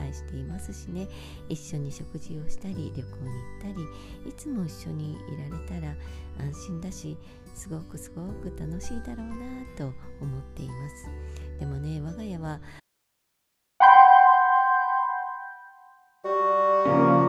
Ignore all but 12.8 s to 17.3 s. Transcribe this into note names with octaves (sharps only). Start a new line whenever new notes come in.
F#5 G5 B5 C6 G6
G3 F#4
C#3 F3 A#3 C#4